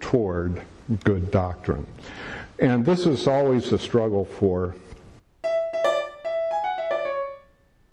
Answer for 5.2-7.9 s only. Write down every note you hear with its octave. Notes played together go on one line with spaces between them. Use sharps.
E5
E5
D5
E5
G#5
F#5
E5
D5
C#5